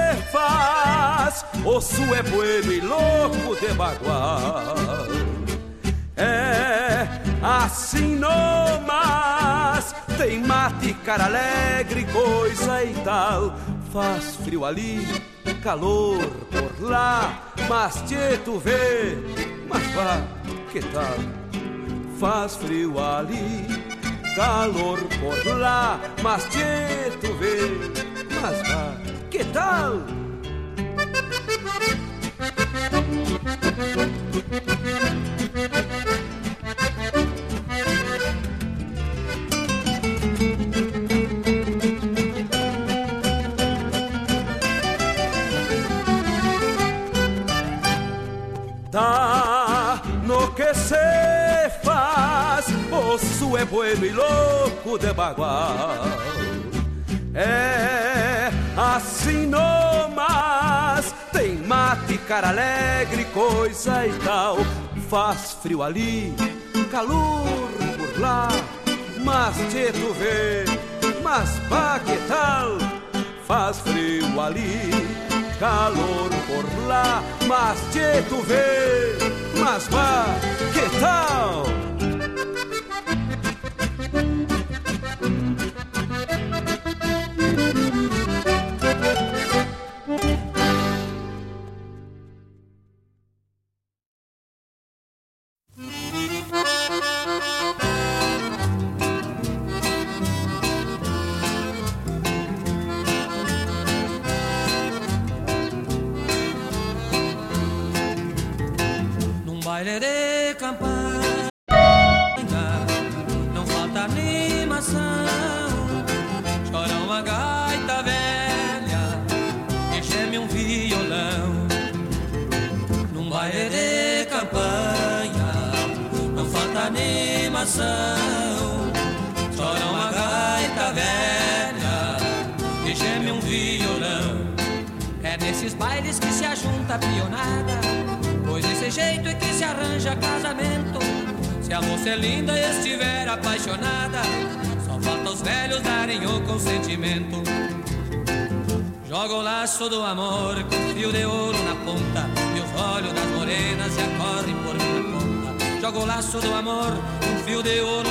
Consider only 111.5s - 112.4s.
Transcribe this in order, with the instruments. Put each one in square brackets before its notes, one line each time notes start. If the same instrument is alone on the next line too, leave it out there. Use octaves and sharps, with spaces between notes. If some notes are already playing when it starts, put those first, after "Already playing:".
[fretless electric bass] E1 C#2 [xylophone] D#5 E5 D#6 [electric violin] F#5 C#6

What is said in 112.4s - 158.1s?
É linda e estiver apaixonada, só falta os velhos darem o consentimento. Joga o laço do amor com fio de ouro na ponta E os olhos das morenas já correm por minha conta Joga o laço do amor com fio de ouro